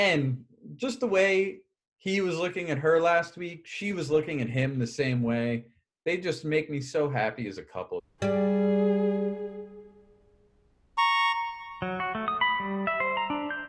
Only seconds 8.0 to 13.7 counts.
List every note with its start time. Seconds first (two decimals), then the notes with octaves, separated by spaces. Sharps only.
8.22 G3 G#4 D5
10.98 A#5 C#6
11.82 F#3
12.00 F#4
12.15 A3
12.28 D#6
12.41 B5
12.60 G3
12.87 E5
13.00 C5
13.17 A#5
13.30 D4
13.50 G6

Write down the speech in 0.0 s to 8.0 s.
And just the way he was looking at her last week, she was looking at him the same way. They just make me so happy as a couple.